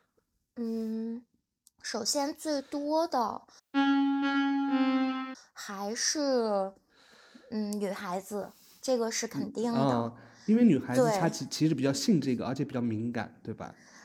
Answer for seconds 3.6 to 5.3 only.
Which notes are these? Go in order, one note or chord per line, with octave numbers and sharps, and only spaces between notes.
C#4
C#4
C4